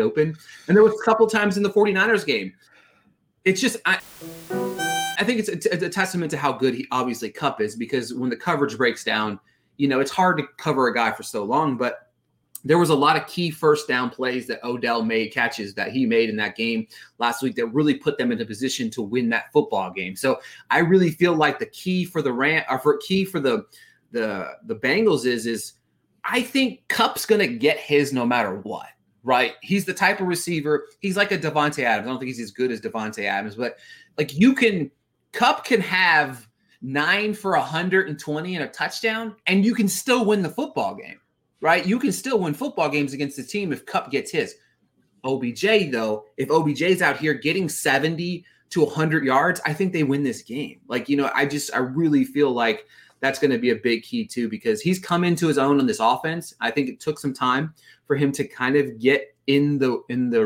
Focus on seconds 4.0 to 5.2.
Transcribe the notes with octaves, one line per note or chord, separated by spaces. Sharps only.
E3
G3 B3 F#4
E3 G5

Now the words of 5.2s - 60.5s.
I think it's a, a, testament to how good he obviously Kupp is because when the coverage breaks down, you know, it's hard to cover a guy for so long. But there was a lot of key first down plays that Odell made, catches that he made in that game last week that really put them into position to win that football game. So I really feel like the key for the rant or for key for the the the Bengals is is I think Kupp's to get his no matter what, right? He's the type of receiver. He's like a Davante Adams. I don't think he's as good as Davante Adams, but like you can, Kupp can have nine for 120 and a touchdown, and you can still win the football game, right? You can still win football games against the team if Kupp gets his. OBJ, though, if OBJ's out here getting 70 to 100 yards, I think they win this game. Like, you know, I just, I really feel like that's going to be a big key too because he's come into his own on this offense. I think it took some time for him to kind of get in the in the